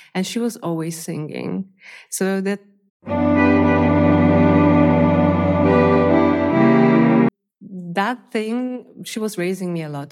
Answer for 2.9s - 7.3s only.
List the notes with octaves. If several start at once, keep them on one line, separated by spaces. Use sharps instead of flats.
F#2 E3 B3 D4
G4 B4
G4 B4
G4 B4
G4 B4
E4 G4
C#3 E3 G3 A#3 E4 G4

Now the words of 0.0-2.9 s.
And she was always singing. So that